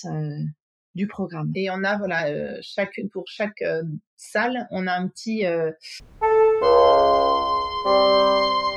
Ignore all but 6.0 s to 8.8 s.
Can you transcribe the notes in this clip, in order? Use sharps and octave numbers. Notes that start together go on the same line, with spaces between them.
A4
C#2 C6
G3 C4 C6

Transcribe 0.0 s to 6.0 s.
euh, du programme. Et on a voilà euh, chaque pour chaque euh, salle, on a un petit euh,